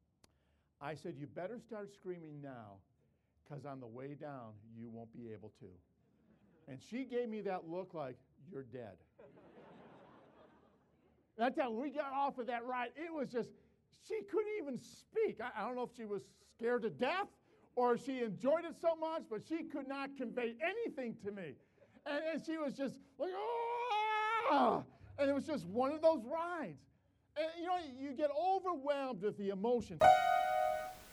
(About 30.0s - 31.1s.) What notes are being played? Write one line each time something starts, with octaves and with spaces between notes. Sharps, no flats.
D#5 F5 F#5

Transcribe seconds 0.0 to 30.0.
I said, You better start screaming now, because on the way down, you won't be able to. And she gave me that look like, You're dead. and you, we got off of that ride, it was just, she couldn't even speak. I, I, don't know if she was scared to death or she enjoyed it so much, but she could not convey anything to me. And, and she was just like, oh! And it was just one of those rides. And you know, you get overwhelmed with the emotion.